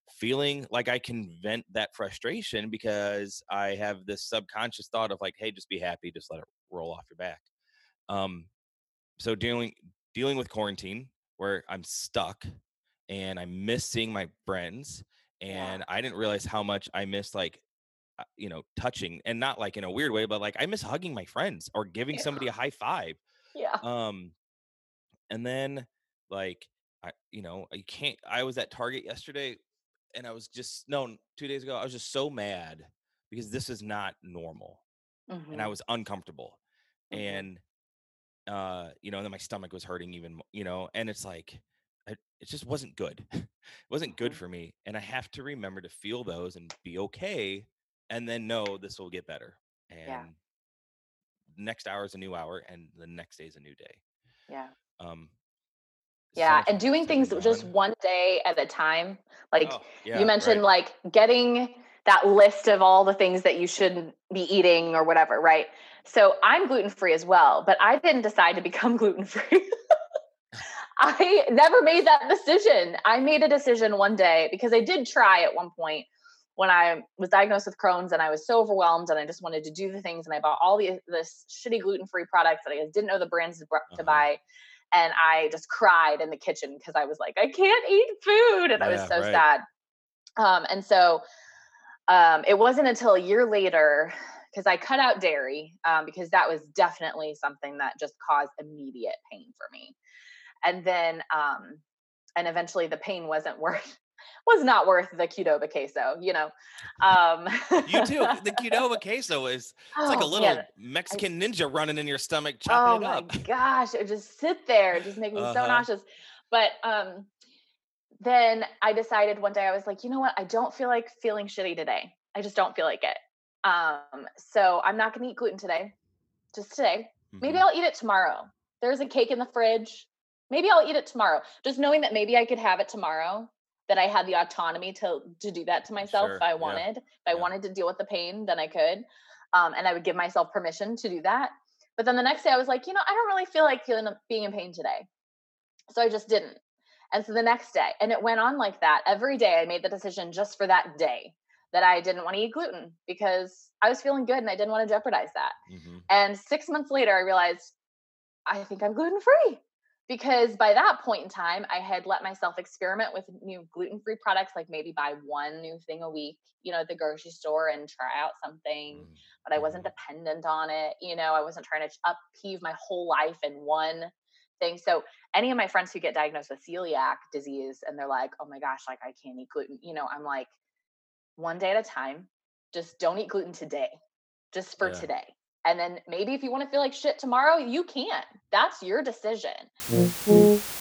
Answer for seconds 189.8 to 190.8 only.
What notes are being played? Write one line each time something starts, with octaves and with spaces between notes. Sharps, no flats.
A#2 F3
A#2 F3 G#3